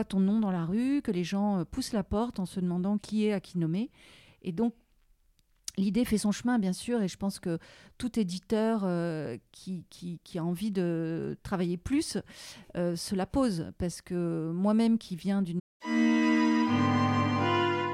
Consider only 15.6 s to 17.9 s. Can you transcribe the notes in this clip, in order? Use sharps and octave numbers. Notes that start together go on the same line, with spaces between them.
A#3 D#4 B5
G#2 D3 B3 G4 C6
F4 B4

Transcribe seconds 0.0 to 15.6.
ton nom dans la rue, que les gens euh, poussent la porte en se demandant qui est à qui nommer. Et donc, L'idée fait son chemin, bien sûr, et je pense que tout éditeur euh, qui, qui, a envie de travailler plus se la pose, parce que moi-même qui viens d'une